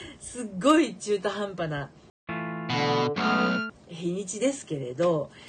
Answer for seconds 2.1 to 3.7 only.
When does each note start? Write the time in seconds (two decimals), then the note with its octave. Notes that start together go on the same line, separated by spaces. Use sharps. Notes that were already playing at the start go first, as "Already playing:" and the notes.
2.29 E3 A3 F4
2.70 B2 D3
3.16 B1 F#3 G#3 A3 B3 C#4 F6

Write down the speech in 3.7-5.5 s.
日にちですけれど